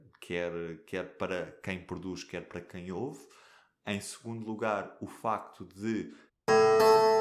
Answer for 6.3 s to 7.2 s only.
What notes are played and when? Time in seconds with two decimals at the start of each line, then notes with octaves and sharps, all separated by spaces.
6.48 A2
6.80 A3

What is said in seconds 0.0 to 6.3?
quer, quer para quem produz, quer para quem ouve. Em segundo lugar, o facto de